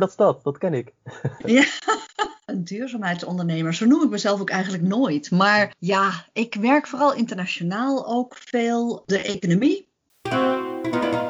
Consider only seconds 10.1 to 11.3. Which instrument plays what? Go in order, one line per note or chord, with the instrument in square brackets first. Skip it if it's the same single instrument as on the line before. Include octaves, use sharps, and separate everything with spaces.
[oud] G4
[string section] C4 [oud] E4 F#4
[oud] E4
[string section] B3 [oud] D#4 F4
[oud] D4 E4
D#4 F4